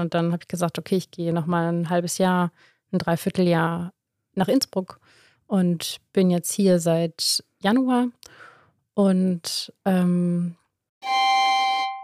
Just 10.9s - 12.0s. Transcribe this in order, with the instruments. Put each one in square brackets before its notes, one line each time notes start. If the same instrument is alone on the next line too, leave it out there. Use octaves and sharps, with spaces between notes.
[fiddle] G5 C6